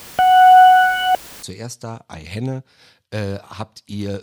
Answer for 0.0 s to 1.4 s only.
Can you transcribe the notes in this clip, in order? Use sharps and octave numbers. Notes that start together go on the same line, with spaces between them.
F#5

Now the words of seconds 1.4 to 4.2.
zuerst da? Ei Henne. Äh, habt ihr